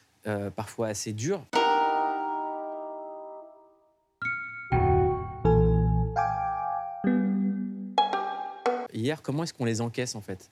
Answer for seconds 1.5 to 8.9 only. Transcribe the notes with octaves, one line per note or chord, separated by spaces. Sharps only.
D#4 E4 G4 A#4 F#5
F6 C#7
D1 F2 B2 F#4 G5
B1 A#2 E3 A4 G#5
F5 G5 G#5 D6
G3 B3
G#5
G4
B3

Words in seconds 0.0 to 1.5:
euh, parfois assez dures.